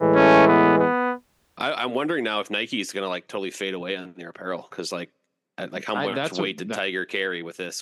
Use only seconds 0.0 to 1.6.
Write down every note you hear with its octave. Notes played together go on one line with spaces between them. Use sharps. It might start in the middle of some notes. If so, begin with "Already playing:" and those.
Already playing: A2 E3 G#3
A3 C#4
B3
B3